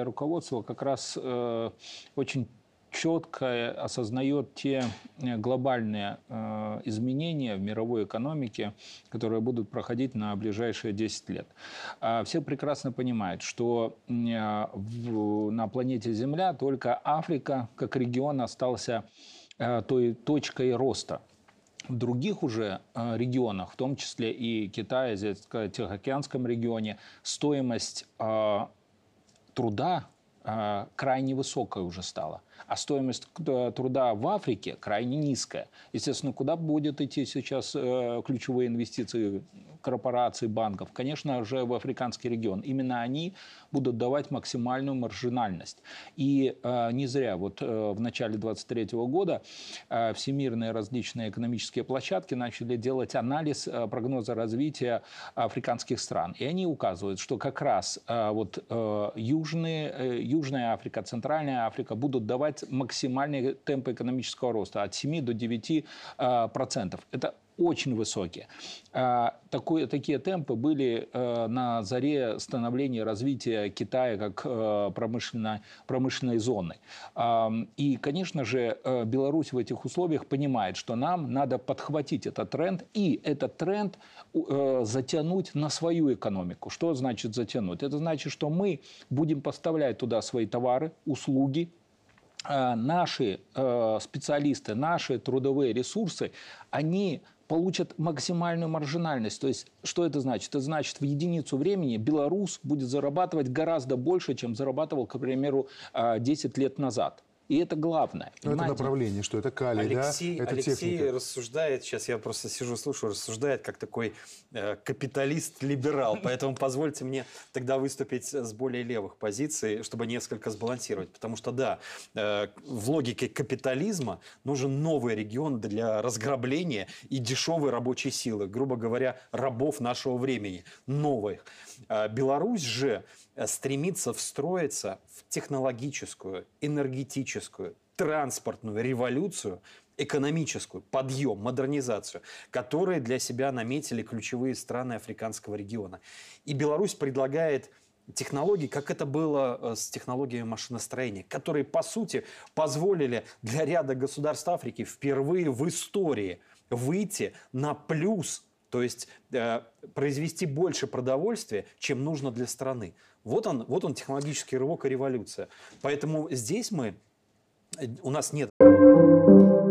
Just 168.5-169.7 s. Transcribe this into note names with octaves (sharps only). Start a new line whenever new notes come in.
G2 C5
E3
G3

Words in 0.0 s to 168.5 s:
руководство как раз э, очень четко осознает те э, глобальные э, изменения в мировой экономике, которые будут проходить на ближайшие 10 лет. А все прекрасно понимают, что э, на планете Земля только Африка как регион остался той точкой роста. В других уже регионах, в том числе и Китае, Тихоокеанском регионе, стоимость труда крайне высокая уже стала а стоимость труда в Африке крайне низкая. Естественно, куда будет идти сейчас э, ключевые инвестиции корпораций, банков? Конечно же, в африканский регион. Именно они будут давать максимальную маржинальность. И э, не зря вот э, в начале 2023 года всемирные различные экономические площадки начали делать анализ прогноза развития африканских стран. И они указывают, что как раз вот южные, Южная Африка, Центральная Африка будут давать давать максимальные темпы экономического роста от 7 до 9 а, процентов. Это очень высокие. А, такое, такие темпы были э, на заре становления развития Китая как промышленной, промышленной зоны. И, конечно же, Беларусь в этих условиях понимает, что нам надо подхватить этот тренд и этот тренд затянуть на свою экономику. Что значит затянуть? Это значит, что мы будем поставлять туда свои товары, услуги, наши э, специалисты, наши трудовые ресурсы, они получат максимальную маржинальность. То есть, что это значит? Это значит, в единицу времени белорус будет зарабатывать гораздо больше, чем зарабатывал, к примеру, 10 э, лет назад. И это главное. Но это направление, что это калий, Алексей, да? Это Алексей техника. рассуждает, сейчас я просто сижу, слушаю, рассуждает как такой э, капиталист-либерал. Поэтому позвольте мне тогда выступить с более левых позиций, чтобы несколько сбалансировать. Потому что, да, э, в логике капитализма нужен новый регион для разграбления и дешевой рабочей силы. Грубо говоря, рабов нашего времени. Новых. Э, Беларусь же стремится встроиться в технологическую, энергетическую, транспортную революцию, экономическую, подъем, модернизацию, которые для себя наметили ключевые страны африканского региона. И Беларусь предлагает технологий, как это было э, с технологиями машиностроения, которые, по сути, позволили для ряда государств Африки впервые в истории выйти на плюс то есть э, произвести больше продовольствия, чем нужно для страны. Вот он, вот он технологический рывок и революция. Поэтому здесь мы э, у нас нет